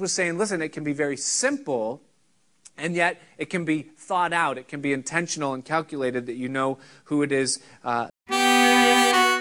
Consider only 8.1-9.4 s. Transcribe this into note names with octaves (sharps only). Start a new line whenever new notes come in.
B3 G4
F#4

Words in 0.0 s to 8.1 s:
was saying, listen, it can be very simple, and yet it can be thought out. It can be intentional and calculated that you know who it is uh,